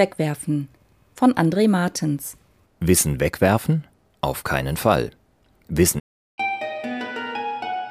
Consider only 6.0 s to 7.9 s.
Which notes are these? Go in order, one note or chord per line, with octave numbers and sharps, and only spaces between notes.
G5
D#5
B3
B4
A#4
G#5
F#5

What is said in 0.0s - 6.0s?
Wegwerfen von André Martens. Wissen wegwerfen? Auf keinen Fall. Wissen